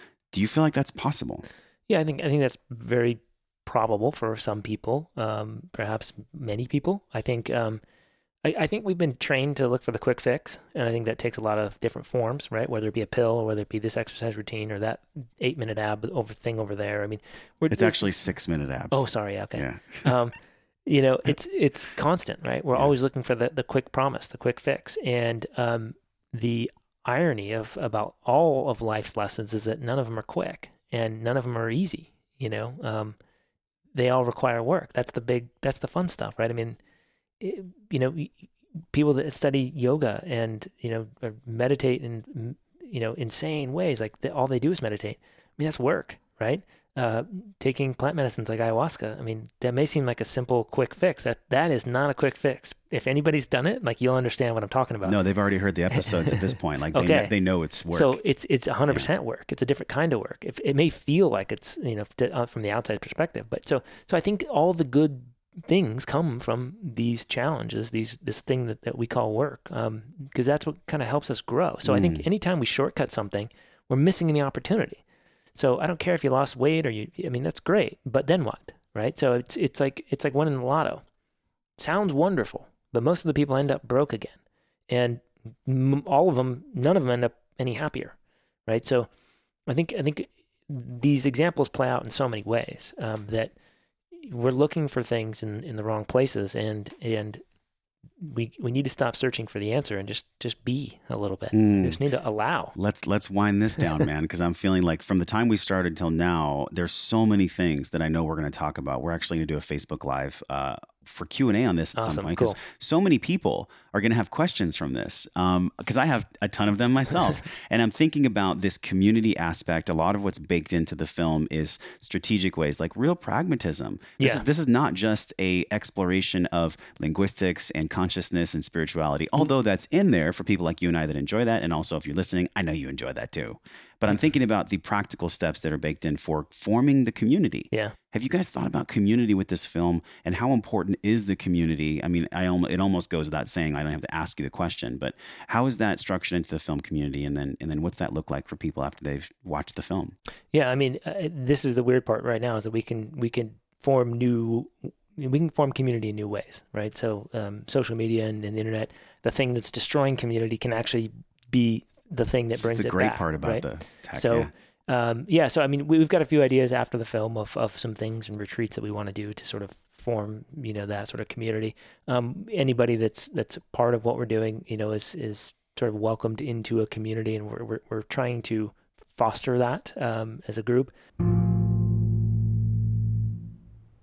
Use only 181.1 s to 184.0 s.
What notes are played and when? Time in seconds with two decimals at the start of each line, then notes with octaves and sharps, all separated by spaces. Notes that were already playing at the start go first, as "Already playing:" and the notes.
181.20 A1 F3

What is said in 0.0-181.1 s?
Do you feel like that's possible? Yeah, I think I think that's very probable for some people, um, perhaps many people. I think um, I, I think we've been trained to look for the quick fix, and I think that takes a lot of different forms, right? Whether it be a pill, or whether it be this exercise routine, or that eight minute ab over thing over there. I mean, we're, It's actually six minute abs. oh, sorry, okay. yeah. um, you know, it's it's constant, right? We're Yeah. always looking for the the quick promise, the quick fix, and um, the irony of about all of life's lessons is that none of them are quick and none of them are easy. You know, um, they all require work. That's the big, that's the fun stuff, right? I mean, it, you know, people that study yoga and you know meditate mm, you know, insane ways. Like the, all they do is meditate. I mean, that's work, right? Uh, taking plant medicines like ayahuasca. I mean, that may seem like a simple, quick fix. That that is not a quick fix. If anybody's done it, like you'll understand what I'm talking about. No, they've already heard the episodes at this point. Like okay. they, know, they know it's work. So it's it's 100 yeah. percent work. It's a different kind of work. If it may feel like it's you know to, uh, from the outside perspective, but so so I think all the good things come from these challenges, these this thing that, that we call work, because um, that's what kind of helps us grow. So mm. I think mm. anytime we shortcut something, we're missing the opportunity. So I don't care if you lost weight or you, I mean, that's great, but then what, right? So it's it's like it's like winning the lotto. Sounds wonderful, but most of the people end up broke again, and m- all of them, none of them end up any happier, right? So I think I think these examples play out in so many ways um, that we're looking for things in, in the wrong places and and we we need to stop searching for the answer and just just be a little bit. Mm. We just need to allow. Let's let's wind this down, man, because I'm feeling like from the time we started till now, there's so many things that I know we're going to talk about. We're actually going to do a Facebook Live uh, for Q and A on this at awesome, some point because cool. so many people are going to have questions from this. Because um, I have a ton of them myself, and I'm thinking about this community aspect. A lot of what's baked into the film is strategic ways, like real pragmatism. This, yeah. is, this is not just a exploration of linguistics and consciousness and spirituality, although that's in there for people like you and I that enjoy that, and also if you're listening, I know you enjoy that too. But I'm thinking about the practical steps that are baked in for forming the community. Yeah. Have you guys thought about community with this film and how important is the community? I mean, I it almost goes without saying. I don't have to ask you the question, but how is that structured into the film community, and then and then what's that look like for people after they've watched the film? Yeah, I mean, uh, this is the weird part right now is that we can we can form new we can form community in new ways, right? So um, social media and, and, the internet, the thing that's destroying community can actually be the thing that brings the it great back, part about right? the tech, so yeah. Um, yeah so i mean we, have got a few ideas after the film of, of some things and retreats that we want to do to sort of form you know that sort of community um, anybody that's that's part of what we're doing you know is is sort of welcomed into a community and we're we're, we're trying to foster that um, as a group